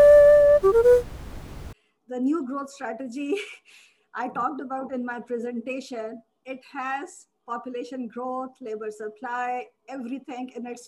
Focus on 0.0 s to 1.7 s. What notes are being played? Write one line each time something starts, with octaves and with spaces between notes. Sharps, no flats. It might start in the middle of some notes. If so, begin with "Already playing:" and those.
Already playing: D5
G4
A#4
B4